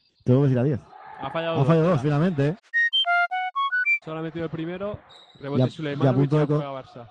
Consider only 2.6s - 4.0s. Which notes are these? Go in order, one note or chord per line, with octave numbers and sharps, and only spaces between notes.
A#6
G7
F5
F#5
C#6
F#6
D7